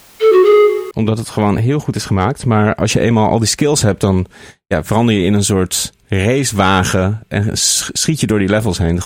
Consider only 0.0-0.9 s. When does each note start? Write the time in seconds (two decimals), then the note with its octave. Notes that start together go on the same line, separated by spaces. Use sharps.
0.21 A4
0.33 F#4
0.44 G#4